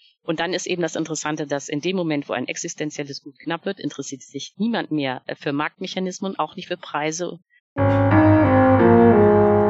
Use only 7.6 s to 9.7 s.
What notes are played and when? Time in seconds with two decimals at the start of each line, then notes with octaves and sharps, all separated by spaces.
7.77 G#1 C#4
8.11 G2 D#4
8.44 G#1 C4
8.78 F3 A#3
9.12 G2 G#3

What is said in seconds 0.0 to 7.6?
Und dann ist eben das Interessante, dass in dem Moment, wo ein existenzielles Gut knapp wird, interessiert sich niemand mehr für Marktmechanismen, auch nicht für Preise,